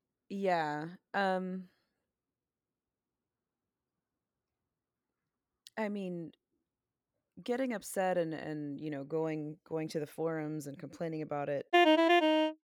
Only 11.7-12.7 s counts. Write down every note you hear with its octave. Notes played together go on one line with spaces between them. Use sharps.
F4
D#4
E4
F4
D#4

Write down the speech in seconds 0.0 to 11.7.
yeah. Um I mean, getting upset and and you know, going going to the forums and complaining about it,